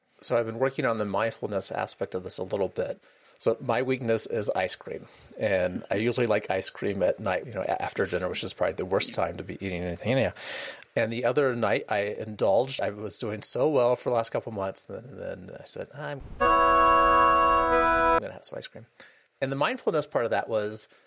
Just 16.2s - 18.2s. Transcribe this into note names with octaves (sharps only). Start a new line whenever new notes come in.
B3 E4 C#5
B4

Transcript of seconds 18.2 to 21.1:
going to have some ice cream. And the mindfulness part of that was